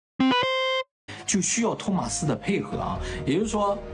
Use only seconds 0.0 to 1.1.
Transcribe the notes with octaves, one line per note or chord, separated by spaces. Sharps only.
C4
B4
C5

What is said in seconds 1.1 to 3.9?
就需要托马斯的配合啊，也就是说。